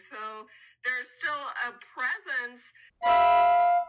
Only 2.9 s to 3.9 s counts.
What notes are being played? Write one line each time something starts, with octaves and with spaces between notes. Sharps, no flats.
E5 F5 B5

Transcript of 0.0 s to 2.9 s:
So there's still a presence.